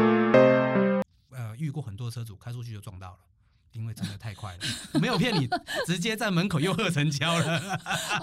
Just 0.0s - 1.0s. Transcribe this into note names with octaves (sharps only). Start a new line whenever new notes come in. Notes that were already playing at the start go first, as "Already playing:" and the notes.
Already playing: A#2 A3
C3 C5 D#5
G3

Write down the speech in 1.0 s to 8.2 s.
呃，遇过很多车主开出去就撞到了，因为真的太快了，没有骗你，直接在门口又喝成交了，